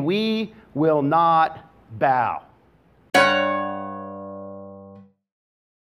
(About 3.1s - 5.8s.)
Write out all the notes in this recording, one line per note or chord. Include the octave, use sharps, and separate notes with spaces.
G2 C#5 F#5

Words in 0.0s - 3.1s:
We will not bow.